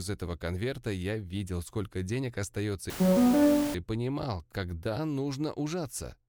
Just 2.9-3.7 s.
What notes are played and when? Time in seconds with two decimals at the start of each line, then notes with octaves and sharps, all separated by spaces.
3.00 F#3
3.16 B3
3.33 D4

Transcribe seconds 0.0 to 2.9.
из этого конверта, я видел, сколько денег остается